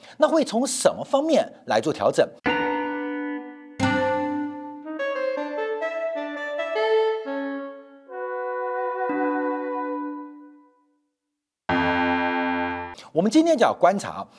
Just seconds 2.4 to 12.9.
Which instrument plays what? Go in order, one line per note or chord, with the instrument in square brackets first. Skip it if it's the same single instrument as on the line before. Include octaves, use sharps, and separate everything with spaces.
[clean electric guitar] B3 D4 B4 A#5
[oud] C4 D4
[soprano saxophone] D#4
C#5
C5
D4
A4
E5
D4
D5
E5
A4
C#4
[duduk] F#4 [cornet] B4
[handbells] D4
[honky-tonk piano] F2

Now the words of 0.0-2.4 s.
那会从什么方面来做调整？